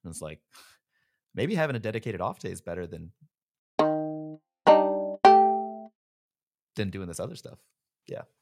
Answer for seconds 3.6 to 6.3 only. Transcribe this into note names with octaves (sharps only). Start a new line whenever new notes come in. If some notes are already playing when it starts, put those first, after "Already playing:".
D#3
G3 D4 D#4
A3 G4